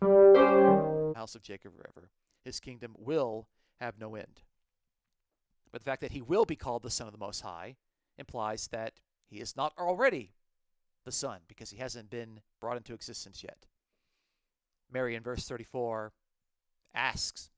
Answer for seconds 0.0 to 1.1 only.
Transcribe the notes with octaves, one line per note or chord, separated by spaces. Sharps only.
G3
C#4 G4 C5
D#3